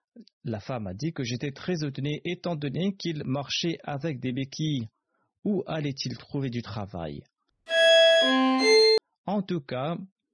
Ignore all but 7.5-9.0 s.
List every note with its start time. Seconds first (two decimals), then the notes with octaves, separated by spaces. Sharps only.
7.69 E5 G#6
8.24 C4
8.60 A4 C7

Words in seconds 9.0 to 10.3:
En tout cas,